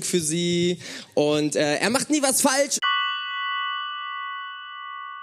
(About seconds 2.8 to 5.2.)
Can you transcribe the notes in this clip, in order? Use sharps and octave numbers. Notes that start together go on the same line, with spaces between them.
C#6 D6 F#6 B6 F#7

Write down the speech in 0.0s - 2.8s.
für sie und äh, er macht nie was falsch.